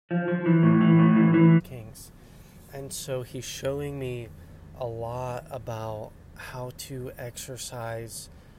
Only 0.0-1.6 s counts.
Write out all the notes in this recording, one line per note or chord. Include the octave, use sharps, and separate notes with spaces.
F3
F3
E3
A2
E3
A2
E3
E3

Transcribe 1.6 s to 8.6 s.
kings. And so he's showing me a lot about how to exercise